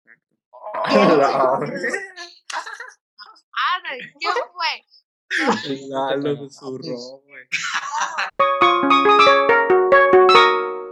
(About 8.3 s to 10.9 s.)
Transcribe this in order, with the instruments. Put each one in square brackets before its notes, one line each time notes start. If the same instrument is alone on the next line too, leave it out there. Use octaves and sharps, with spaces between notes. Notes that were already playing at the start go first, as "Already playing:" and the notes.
[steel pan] C#5 C#6 D#6
F4 C#6 D#6
C#4
C#6 D#6
G#4 D#6
D6 E6
C#5
A#4
F#4
C#5
F#4
E6
A#4 C#6 D#6